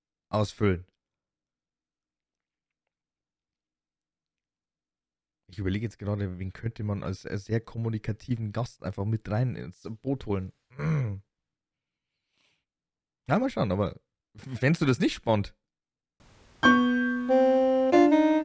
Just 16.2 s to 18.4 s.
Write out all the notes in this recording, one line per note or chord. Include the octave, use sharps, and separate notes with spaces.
B3 C#6 G6
C4
D4 F4
D#4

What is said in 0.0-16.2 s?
ausfüllen. Ich überlege jetzt gerade, wen könnte man als, sehr kommunikativen Gast einfach mit rein ins Boot holen. Mm. Ja, mal schauen, aber fändest du das nicht spannend?